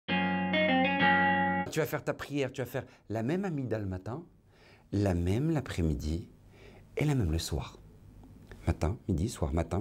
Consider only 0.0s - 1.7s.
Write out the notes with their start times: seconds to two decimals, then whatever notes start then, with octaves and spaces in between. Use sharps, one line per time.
0.08 F#2 F3 A#3 C#4
0.53 D#4
0.69 C4
0.85 C#4
0.99 F#2 F3 A#3 C#4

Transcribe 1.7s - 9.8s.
tu vas faire ta prière, tu vas faire la même amida le matin, la même l'après-midi, et la même le soir. Matin, midi, soir, matin,